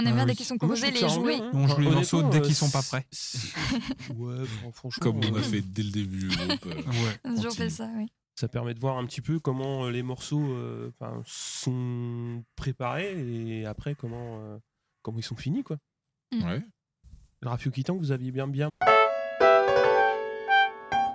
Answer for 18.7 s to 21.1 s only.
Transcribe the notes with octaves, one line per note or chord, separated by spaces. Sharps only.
F#5
A4 C#5 E5
G4 B4 E5
C#5
B4
A4 C#5
G5
G5
G5